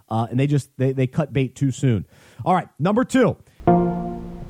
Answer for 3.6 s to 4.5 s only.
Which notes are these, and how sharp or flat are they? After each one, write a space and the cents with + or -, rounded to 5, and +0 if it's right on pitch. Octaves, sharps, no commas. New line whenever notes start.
F3 +0 A#3 +0 F4 +0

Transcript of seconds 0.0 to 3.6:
Uh, and they just they, they cut bait too soon. All right, number two.